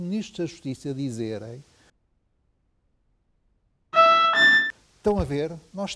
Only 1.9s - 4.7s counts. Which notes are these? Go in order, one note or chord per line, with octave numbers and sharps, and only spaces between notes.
E5
A6